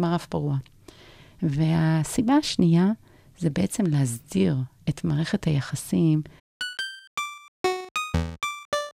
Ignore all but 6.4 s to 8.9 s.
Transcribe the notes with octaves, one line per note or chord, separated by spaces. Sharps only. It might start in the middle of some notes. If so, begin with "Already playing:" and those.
F#6
G6
D6
F#4
D#6
E2
D6
D5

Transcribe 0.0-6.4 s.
מערב פרוע. והסיבה השנייה זה בעצם להסדיר את מערכת היחסים